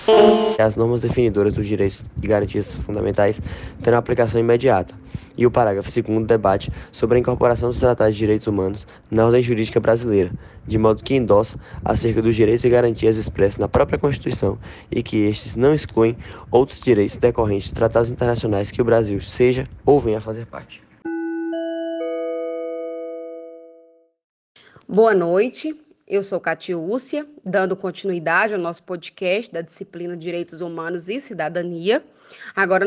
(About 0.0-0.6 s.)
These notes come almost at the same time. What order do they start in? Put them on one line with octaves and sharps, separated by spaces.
A3 F4 G#3